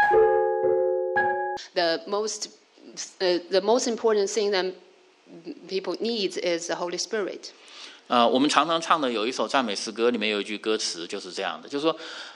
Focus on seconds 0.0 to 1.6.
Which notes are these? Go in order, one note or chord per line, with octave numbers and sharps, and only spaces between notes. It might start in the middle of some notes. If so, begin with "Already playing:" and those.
Already playing: G#5 G#6
F#4 A4 C5
F#4 A4 C5
F#4 C#5 G#5 G#6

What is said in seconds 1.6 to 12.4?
The most uh, the most important thing that people need is the Holy Spirit. 呃，我们常常唱的有一首赞美诗歌，里面有一句歌词就是这样的，就是说，